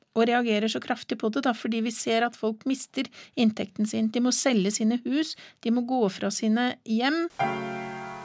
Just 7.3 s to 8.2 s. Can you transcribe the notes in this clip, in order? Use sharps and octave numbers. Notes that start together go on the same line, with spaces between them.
C#3 F#3 A3 F5 G5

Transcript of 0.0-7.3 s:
og reagerer så kraftig på det, da, fordi vi ser at folk mister inntekten sin. De må selge sine hus, de må gå fra sine hjem.